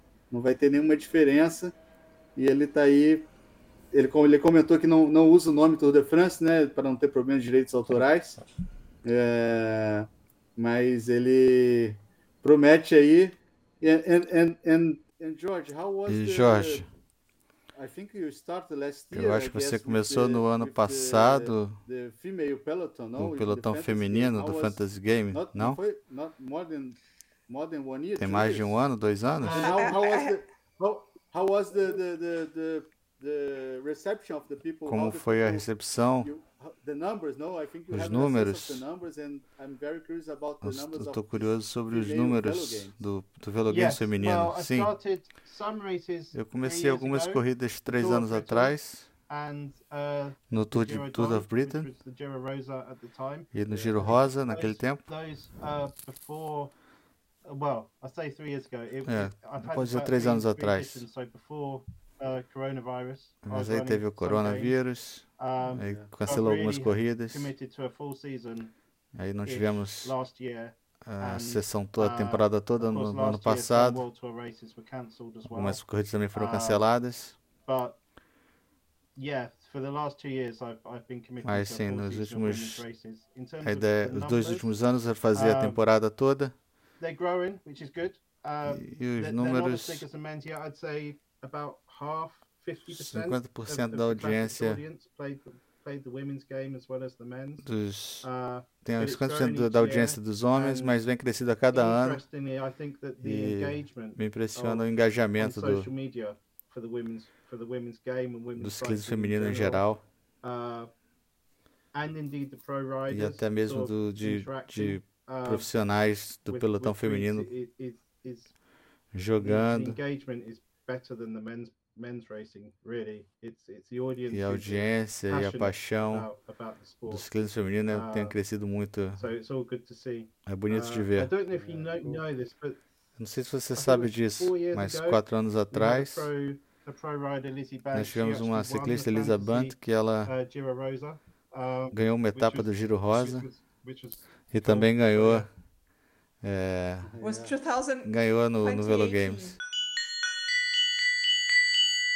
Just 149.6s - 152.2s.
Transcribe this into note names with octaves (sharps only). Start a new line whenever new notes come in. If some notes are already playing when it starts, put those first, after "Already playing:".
Already playing: F#6
F#7
A#6
F#6
B6
F#7
B6
F#7
B6
F#7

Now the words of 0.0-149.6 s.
Não vai ter nenhuma diferença, e ele está aí. Ele, ele comentou que não, não usa o nome Tour de France, né, para não ter problemas de direitos autorais. É, mas ele promete aí. And, and, and, and George, how was e Jorge, I think you started last year, eu acho que você começou no ano passado the, the peloton, no? o pelotão feminino do Fantasy Game, not, não? Not more than, more than one year, Tem mais de um ano, dois anos? how, how was the how, how was the, the, the, the como foi a recepção, os números. Estou curioso sobre os números do, do Velo feminino. Sim, eu comecei algumas corridas três anos atrás uh, no Tour, de, Tour of Britain e no Giro Rosa naquele tempo. Uh, é, pode ser três anos atrás. Uh, Mas aí teve o coronavírus, aí cancelou algumas corridas. Aí não tivemos a sessão toda, a temporada toda no, no ano passado. Algumas corridas também foram canceladas. Mas sim, nos últimos. A ideia, os dois últimos anos eu fazia a temporada toda. E os números. 50% da audiência dos, uh, tem 50% da audiência dos homens, mas vem crescendo a cada ano. E me impressiona o engajamento do, do ciclismo feminino em geral. Uh, e até mesmo do, de, de uh, profissionais do pelotão feminino jogando e a audiência e a paixão do ciclismo feminino uh, tem crescido muito. É bonito de uh, ver. Não sei se você sabe disso, mas quatro anos atrás nós tivemos uma ciclista, Elisa Bunt, que ela uh, ganhou uma etapa do Giro Rosa e também ganhou é, ganhou no, no Velo Games.